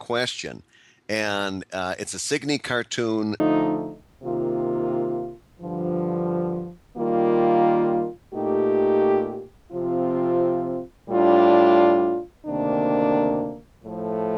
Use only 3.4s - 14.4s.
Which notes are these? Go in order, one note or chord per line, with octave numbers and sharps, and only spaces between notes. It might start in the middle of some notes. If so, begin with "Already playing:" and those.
Already playing: D3 F3 A3 D#4
C3 D#3 A#3 F4
G2 D3 F3
D#3 G3 A#3 F4
A#2 A3 D#4 G4
C3 F3 C4 F4
A2 G3 D4 F4
D2 C3 D#3 A#3 D4
A2 F3 A3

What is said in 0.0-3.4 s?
question, and uh, it's a Signe cartoon